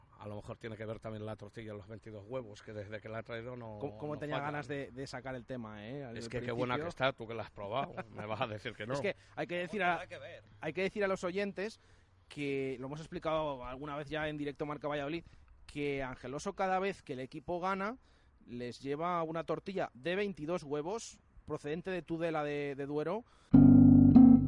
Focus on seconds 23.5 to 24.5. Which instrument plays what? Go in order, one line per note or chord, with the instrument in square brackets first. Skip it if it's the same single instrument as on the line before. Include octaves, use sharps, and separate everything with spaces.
[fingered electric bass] G1 G2 D3 B3 C#4
A#3 C4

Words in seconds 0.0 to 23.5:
A lo mejor tiene que ver también la tortilla los 22 huevos, que desde que la ha traído no. ¿Cómo, tenía ganas de, sacar el tema, eh? es que qué buena que está, tú que la has probado. Me vas a decir que no. Es que hay que decir a, hay que decir a los oyentes que lo hemos explicado alguna vez ya en directo Marca Valladolid, que Angeloso cada vez que el equipo gana les lleva una tortilla de 22 huevos procedente de Tudela de, de Duero.